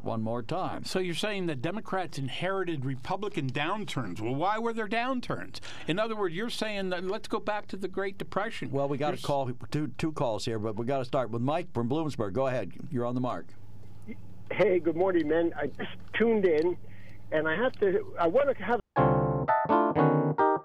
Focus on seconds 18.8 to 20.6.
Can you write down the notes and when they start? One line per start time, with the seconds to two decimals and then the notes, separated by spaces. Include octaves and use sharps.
18.96 C2 D3 C4 F4 C#5 G#5
19.48 D#5 E5 F#5 A5
19.69 A3 D4 E4 F4
19.96 D3 D#3 B3 C#4 F#4
20.38 D#4 G4 A#4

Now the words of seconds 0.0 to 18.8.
one more time. So you're saying the Democrats inherited Republican downturns. Well, why were there downturns? In other words, you're saying that let's go back to the Great Depression. Well, we got You're to call two two calls here, but we got to start with Mike from Bloomsburg. Go ahead. You're on the mark. Hey, good morning, man. I just tuned in, and I have to. I want to have